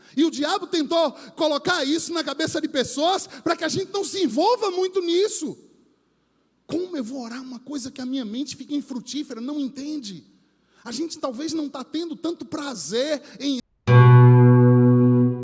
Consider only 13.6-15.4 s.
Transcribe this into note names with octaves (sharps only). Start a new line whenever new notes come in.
B2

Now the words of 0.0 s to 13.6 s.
E o diabo tentou colocar isso na cabeça de pessoas para que a gente não se envolva muito nisso. Como eu vou orar uma coisa que a minha mente fica infrutífera, não entende? A gente talvez não está tendo tanto prazer em